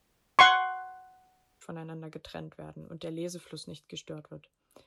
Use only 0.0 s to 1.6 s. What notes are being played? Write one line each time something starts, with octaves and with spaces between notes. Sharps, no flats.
F#5 C6 C#6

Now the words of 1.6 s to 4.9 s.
voneinander getrennt werden und der Lesefluss nicht gestört wird.